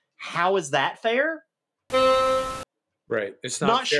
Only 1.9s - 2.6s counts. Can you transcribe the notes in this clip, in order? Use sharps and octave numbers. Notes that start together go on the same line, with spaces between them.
C4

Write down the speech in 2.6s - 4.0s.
Right. It's not, Not fair.